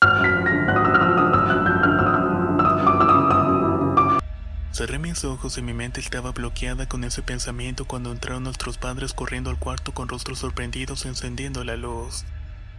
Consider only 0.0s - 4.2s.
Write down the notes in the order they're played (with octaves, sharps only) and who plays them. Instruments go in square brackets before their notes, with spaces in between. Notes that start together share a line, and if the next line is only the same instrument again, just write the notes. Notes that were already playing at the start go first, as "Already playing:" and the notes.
[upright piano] G#1 [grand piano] F6
[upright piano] F#2
[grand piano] B6
[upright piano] F3
[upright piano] D3 [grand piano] A#6
[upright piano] G#1 [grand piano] F#6
[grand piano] D#6
[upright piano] F#2 [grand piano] E6
[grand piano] F6
[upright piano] F3 [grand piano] E6
[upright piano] D3 [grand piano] D#6
[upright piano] G#1 [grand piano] E6
[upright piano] F#2 [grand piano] F#6
[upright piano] F3 [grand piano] G6
[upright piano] D3 [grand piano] F6
[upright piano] G#1 [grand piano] E6
[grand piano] D#6
[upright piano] F#2 [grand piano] E6
[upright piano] F3
D3
[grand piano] E6
[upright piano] G1 [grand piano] D#6
[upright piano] F#2
[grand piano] D6
[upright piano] E3 [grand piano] E6
[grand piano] D#6
[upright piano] C#3
[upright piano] G1 [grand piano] D#6
[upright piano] F#2
E3
C#3
[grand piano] D6